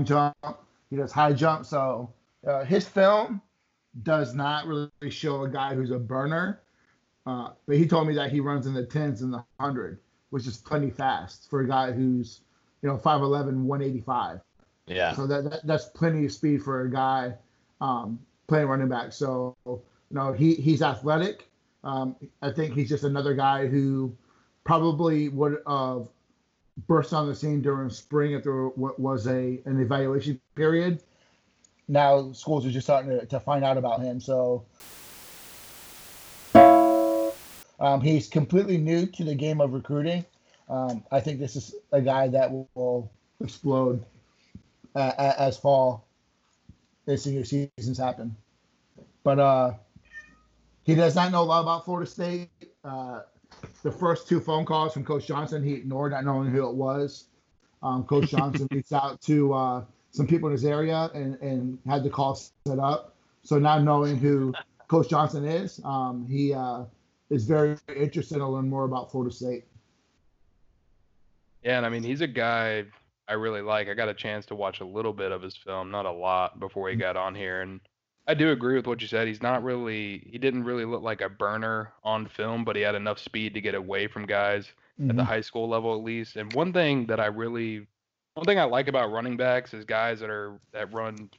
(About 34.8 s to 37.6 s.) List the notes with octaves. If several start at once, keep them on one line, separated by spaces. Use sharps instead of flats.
E4 C#5 F5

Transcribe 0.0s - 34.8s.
jump. He does high jump. So uh, his film does not really show a guy who's a burner. Uh, but he told me that he runs in the tens and the hundred, which is plenty fast for a guy who's, you know, 5'11", 185. Yeah. So that, that that's plenty of speed for a guy um, playing running back. So you know he he's athletic. Um, I think he's just another guy who probably would have burst on the scene during spring if what was a an evaluation period now schools are just starting to, to find out about him. So